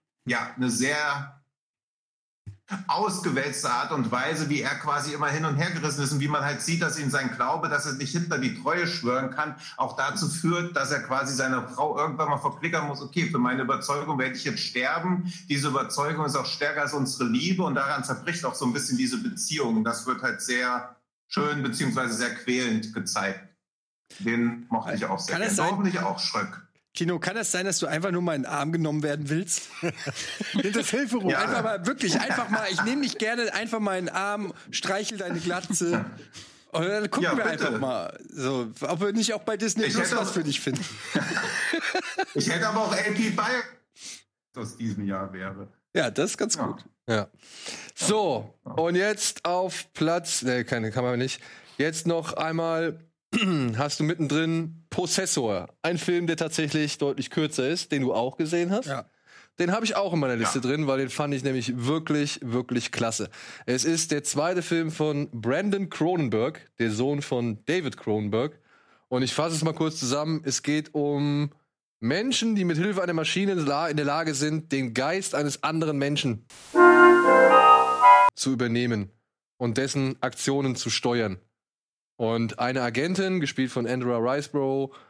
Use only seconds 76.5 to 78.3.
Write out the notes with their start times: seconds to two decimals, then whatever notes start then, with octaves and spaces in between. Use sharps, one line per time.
76.75 D#3 B3 D4 D#4 F4
77.24 E3 G3 C4 D4 A#4 C5
77.50 C2 G5 G#5 A#5 D#6
78.02 D5 F5 F#5 G#5 B5